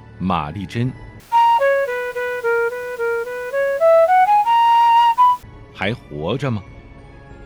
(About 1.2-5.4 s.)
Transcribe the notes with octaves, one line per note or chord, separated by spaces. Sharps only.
A#5
C#5
B4
B4
A#4
B4
A#4
B4
C#5
E5
F#5
G#5
A#5
B5